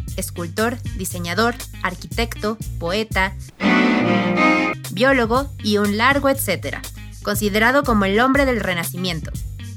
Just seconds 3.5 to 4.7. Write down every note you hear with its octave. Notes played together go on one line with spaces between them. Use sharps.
F#3 A3 B3 C4 D4 D#4
A#2 F3 G3
C4 D#4 F4 G#4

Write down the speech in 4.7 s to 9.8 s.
biólogo y un largo etcétera, considerado como el hombre del Renacimiento.